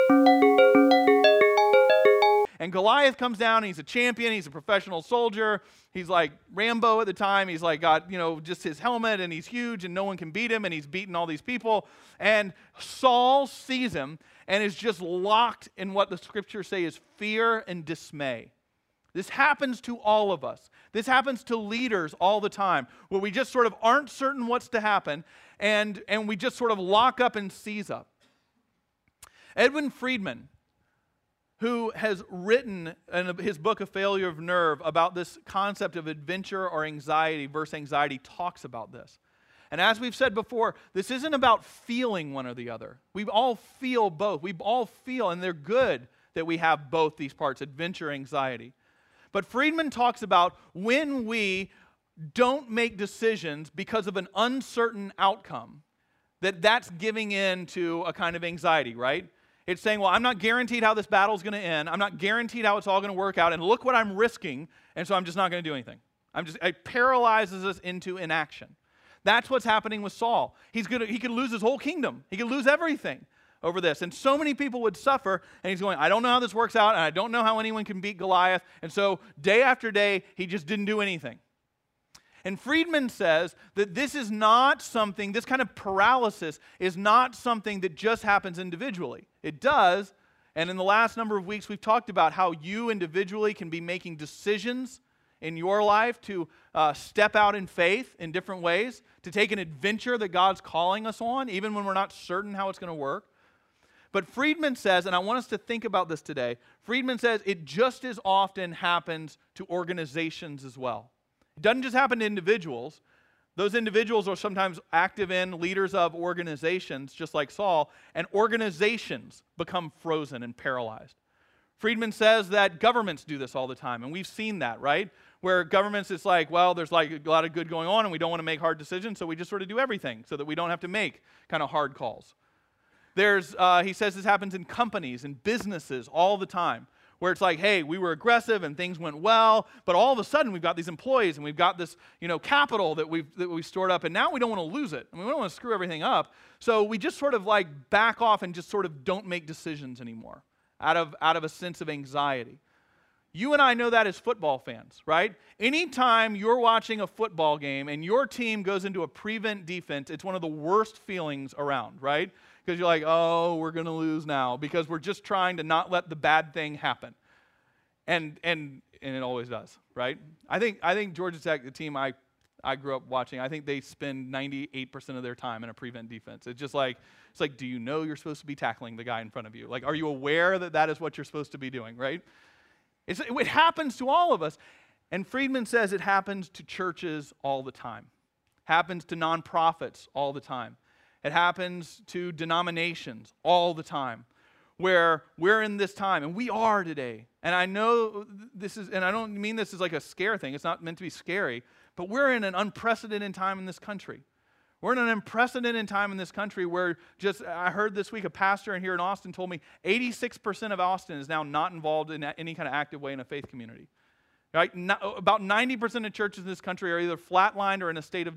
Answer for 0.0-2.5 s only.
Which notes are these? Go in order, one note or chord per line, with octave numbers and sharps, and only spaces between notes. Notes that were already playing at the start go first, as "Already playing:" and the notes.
Already playing: C5
C#4
F#5
G#4
C5
C#4
F#5
G#4
D#5
G#4
G#5
C5
D#5
G#4
G#5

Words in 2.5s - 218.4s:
And Goliath comes down, and he's a champion, he's a professional soldier. He's like Rambo at the time. He's like got, you know, just his helmet, and he's huge, and no one can beat him, and he's beating all these people. And Saul sees him, and is just locked in what the scriptures say is fear and dismay. This happens to all of us. This happens to leaders all the time, where we just sort of aren't certain what's to happen, and, and we just sort of lock up and seize up. Edwin Friedman, who has written in his book, A Failure of Nerve, about this concept of adventure or anxiety versus anxiety, talks about this. And as we've said before, this isn't about feeling one or the other. We all feel both. We all feel, and they're good that we have both these parts adventure, anxiety. But Friedman talks about when we don't make decisions because of an uncertain outcome, that that's giving in to a kind of anxiety, right? It's saying, well, I'm not guaranteed how this battle's going to end. I'm not guaranteed how it's all going to work out. And look what I'm risking. And so I'm just not going to do anything. I'm just, it paralyzes us into inaction. That's what's happening with Saul. He's gonna, he could lose his whole kingdom, he could lose everything over this. And so many people would suffer, and he's going, I don't know how this works out, and I don't know how anyone can beat Goliath. And so, day after day, he just didn't do anything. And Friedman says that this is not something, this kind of paralysis is not something that just happens individually. It does, and in the last number of weeks, we've talked about how you individually can be making decisions in your life to uh, step out in faith in different ways, to take an adventure that God's calling us on, even when we're not certain how it's going to work. But Friedman says, and I want us to think about this today Friedman says it just as often happens to organizations as well. It doesn't just happen to individuals. Those individuals are sometimes active in leaders of organizations, just like Saul, and organizations become frozen and paralyzed. Friedman says that governments do this all the time, and we've seen that, right? Where governments, it's like, well, there's like a lot of good going on, and we don't want to make hard decisions, so we just sort of do everything so that we don't have to make kind of hard calls. There's, uh, he says this happens in companies and businesses all the time, where it's like, hey, we were aggressive and things went well, but all of a sudden we've got these employees and we've got this, you know, capital that we've, that we've stored up, and now we don't want to lose it. I mean, we don't want to screw everything up. So we just sort of like back off and just sort of don't make decisions anymore out of, out of a sense of anxiety. You and I know that as football fans, right? Anytime you're watching a football game and your team goes into a prevent defense, it's one of the worst feelings around, right? because you're like, oh, we're going to lose now because we're just trying to not let the bad thing happen. And, and, and it always does, right? I think, I think Georgia Tech, the team I, I grew up watching, I think they spend 98% of their time in a prevent defense. It's just like, it's like, do you know you're supposed to be tackling the guy in front of you? Like, are you aware that that is what you're supposed to be doing, right? It's, it happens to all of us. And Friedman says it happens to churches all the time, happens to nonprofits all the time. It happens to denominations all the time where we're in this time, and we are today. And I know this is, and I don't mean this as like a scare thing, it's not meant to be scary, but we're in an unprecedented time in this country. We're in an unprecedented time in this country where just, I heard this week a pastor in here in Austin told me 86% of Austin is now not involved in any kind of active way in a faith community. Right? about 90% of churches in this country are either flatlined or in a state of